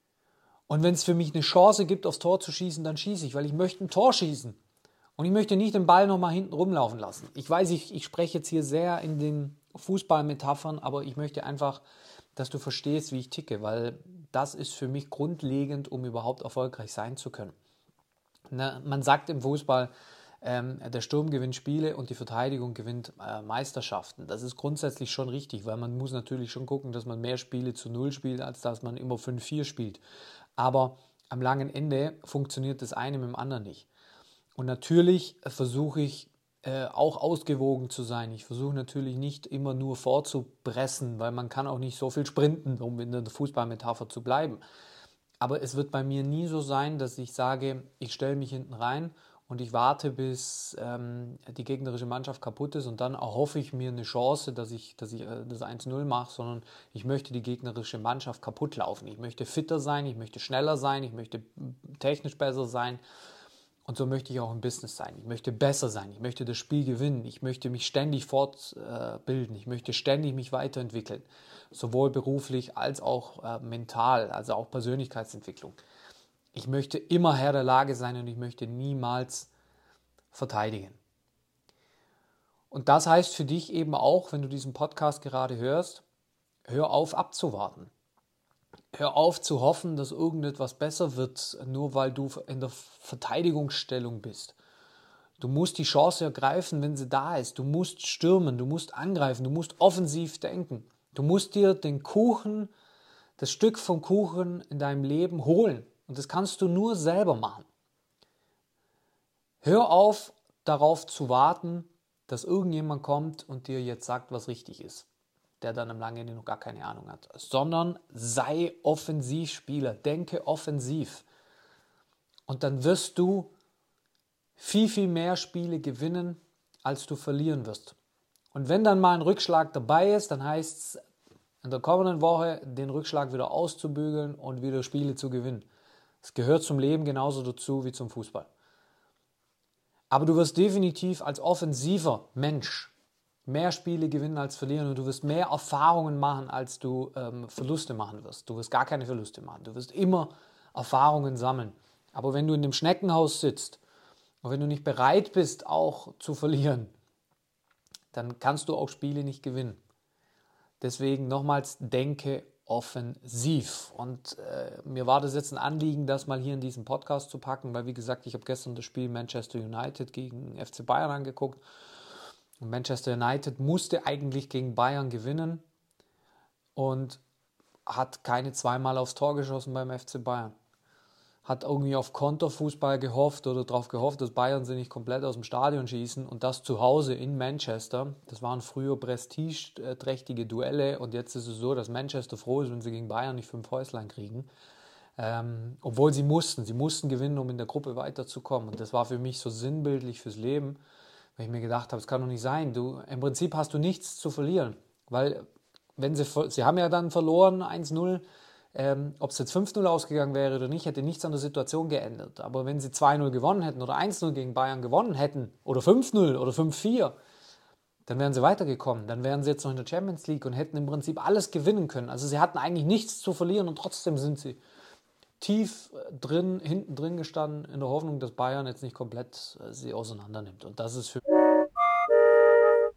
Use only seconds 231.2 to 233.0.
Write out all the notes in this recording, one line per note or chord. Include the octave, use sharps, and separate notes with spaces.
D#4 F#4 C#5 D5
F5 D6 D#6
G#4 A#4 D5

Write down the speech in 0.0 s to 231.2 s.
Und wenn es für mich eine Chance gibt, aufs Tor zu schießen, dann schieße ich, weil ich möchte ein Tor schießen. Und ich möchte nicht den Ball nochmal hinten rumlaufen lassen. Ich weiß, ich, ich spreche jetzt hier sehr in den Fußballmetaphern, aber ich möchte einfach, dass du verstehst, wie ich ticke, weil das ist für mich grundlegend, um überhaupt erfolgreich sein zu können. Na, man sagt im Fußball, ähm, der Sturm gewinnt Spiele und die Verteidigung gewinnt äh, Meisterschaften. Das ist grundsätzlich schon richtig, weil man muss natürlich schon gucken, dass man mehr Spiele zu Null spielt, als dass man immer 5-4 spielt. Aber am langen Ende funktioniert das eine mit dem anderen nicht. Und natürlich versuche ich äh, auch ausgewogen zu sein. Ich versuche natürlich nicht immer nur vorzupressen, weil man kann auch nicht so viel sprinten, um in der Fußballmetapher zu bleiben. Aber es wird bei mir nie so sein, dass ich sage, ich stelle mich hinten rein und ich warte, bis ähm, die gegnerische Mannschaft kaputt ist und dann erhoffe ich mir eine Chance, dass ich, dass ich äh, das 1-0 mache, sondern ich möchte die gegnerische Mannschaft kaputt laufen. Ich möchte fitter sein, ich möchte schneller sein, ich möchte technisch besser sein und so möchte ich auch im Business sein. Ich möchte besser sein. Ich möchte das Spiel gewinnen. Ich möchte mich ständig fortbilden. Ich möchte ständig mich weiterentwickeln. Sowohl beruflich als auch äh, mental, also auch Persönlichkeitsentwicklung. Ich möchte immer Herr der Lage sein und ich möchte niemals verteidigen. Und das heißt für dich eben auch, wenn du diesen Podcast gerade hörst, hör auf abzuwarten. Hör auf zu hoffen, dass irgendetwas besser wird, nur weil du in der Verteidigungsstellung bist. Du musst die Chance ergreifen, wenn sie da ist. Du musst stürmen, du musst angreifen, du musst offensiv denken. Du musst dir den Kuchen, das Stück vom Kuchen in deinem Leben holen. Und das kannst du nur selber machen. Hör auf, darauf zu warten, dass irgendjemand kommt und dir jetzt sagt, was richtig ist der dann am langen Ende noch gar keine Ahnung hat, sondern sei Offensivspieler, denke offensiv. Und dann wirst du viel, viel mehr Spiele gewinnen, als du verlieren wirst. Und wenn dann mal ein Rückschlag dabei ist, dann heißt es in der kommenden Woche den Rückschlag wieder auszubügeln und wieder Spiele zu gewinnen. Es gehört zum Leben genauso dazu wie zum Fußball. Aber du wirst definitiv als offensiver Mensch mehr Spiele gewinnen als verlieren und du wirst mehr Erfahrungen machen, als du ähm, Verluste machen wirst. Du wirst gar keine Verluste machen. Du wirst immer Erfahrungen sammeln. Aber wenn du in dem Schneckenhaus sitzt und wenn du nicht bereit bist, auch zu verlieren, dann kannst du auch Spiele nicht gewinnen. Deswegen nochmals, denke offensiv. Und äh, mir war das jetzt ein Anliegen, das mal hier in diesen Podcast zu packen, weil wie gesagt, ich habe gestern das Spiel Manchester United gegen FC Bayern angeguckt. Und Manchester United musste eigentlich gegen Bayern gewinnen und hat keine zweimal aufs Tor geschossen beim FC Bayern hat irgendwie auf Konterfußball gehofft oder darauf gehofft, dass Bayern sie nicht komplett aus dem Stadion schießen und das zu Hause in Manchester. Das waren früher prestigeträchtige Duelle und jetzt ist es so, dass Manchester froh ist, wenn sie gegen Bayern nicht fünf Häuslein kriegen. Ähm, obwohl sie mussten, sie mussten gewinnen, um in der Gruppe weiterzukommen. Und das war für mich so sinnbildlich fürs Leben, weil ich mir gedacht habe, es kann doch nicht sein. Du, Im Prinzip hast du nichts zu verlieren, weil wenn sie, sie haben ja dann verloren 1-0 ähm, Ob es jetzt 5-0 ausgegangen wäre oder nicht, hätte nichts an der Situation geändert. Aber wenn sie 2-0 gewonnen hätten oder 1-0 gegen Bayern gewonnen hätten oder 5-0 oder 5-4, dann wären sie weitergekommen. Dann wären sie jetzt noch in der Champions League und hätten im Prinzip alles gewinnen können. Also sie hatten eigentlich nichts zu verlieren und trotzdem sind sie tief drin, hinten drin gestanden, in der Hoffnung, dass Bayern jetzt nicht komplett äh, sie auseinander nimmt. Und das ist für